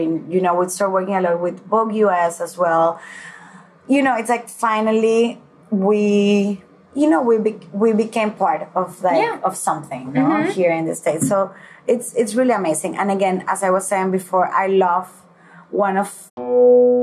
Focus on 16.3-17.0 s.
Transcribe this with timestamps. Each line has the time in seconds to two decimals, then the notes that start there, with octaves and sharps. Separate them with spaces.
16.37 B2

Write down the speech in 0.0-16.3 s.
And, you know, we started working a lot with Vogue US as well. You know, it's like finally we you know we be- we became part of like Yeah. of something you know, mm-hmm. here in the states. So it's it's really amazing. And again, as I was saying before, I love one of